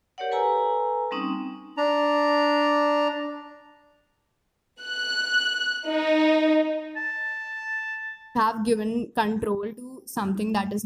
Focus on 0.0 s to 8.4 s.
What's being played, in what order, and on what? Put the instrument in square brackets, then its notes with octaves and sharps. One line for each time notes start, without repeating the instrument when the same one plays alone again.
[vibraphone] G4 A#4 C#5 D5 F#5
A4 B4 G#5 A#5 E6
G3 A#3 C4 C#4 D#4
[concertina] D4 A#5
[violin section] F#6
D#4
[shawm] A5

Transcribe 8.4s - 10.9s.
have given control to something that is